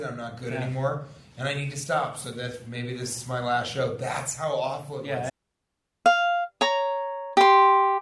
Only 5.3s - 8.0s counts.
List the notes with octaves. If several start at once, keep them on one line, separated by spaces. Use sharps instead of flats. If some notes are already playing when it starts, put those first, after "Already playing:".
F5
C#5 A#5
G4 C6